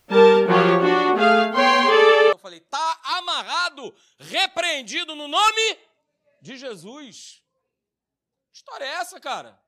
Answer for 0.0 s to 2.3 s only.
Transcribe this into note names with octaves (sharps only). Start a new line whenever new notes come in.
G3 A#4 A5
F3 F#3 G4 C#5
D4 F#4
A3 G#4 F5
B3 C#5 G5 C6
G#4 A4 D5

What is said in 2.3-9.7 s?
Eu falei, tá amarrado, repreendido no nome de Jesus. Que história é essa, cara?